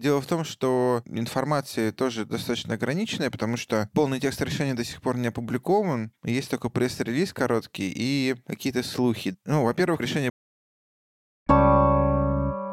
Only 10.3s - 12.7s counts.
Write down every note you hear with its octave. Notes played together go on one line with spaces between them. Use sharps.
C#2 G3 C#4 C#5 A5